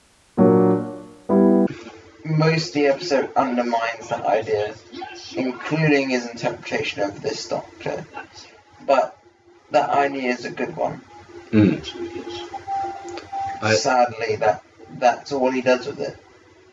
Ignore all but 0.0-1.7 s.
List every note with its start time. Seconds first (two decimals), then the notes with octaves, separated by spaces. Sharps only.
0.37 A#2 F#3 A#3 D4
1.29 G3 B3 E4